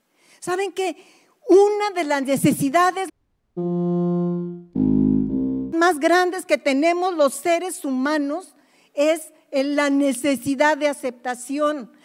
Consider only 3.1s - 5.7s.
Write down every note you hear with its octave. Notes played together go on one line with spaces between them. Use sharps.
F3
G#1
C2